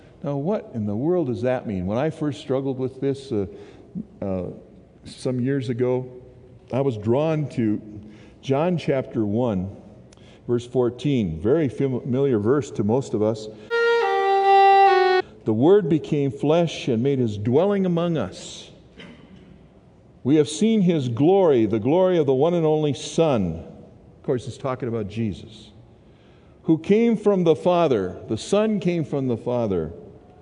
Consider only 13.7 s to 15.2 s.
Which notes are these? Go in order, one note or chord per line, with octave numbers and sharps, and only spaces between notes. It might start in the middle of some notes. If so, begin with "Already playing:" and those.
Already playing: A#4
G4
G4
F#4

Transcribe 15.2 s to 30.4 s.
The Word became flesh and made his dwelling among us. We have seen his glory, the glory of the one and only Son. Of course, it's talking about Jesus, who came from the Father. The Son came from the Father,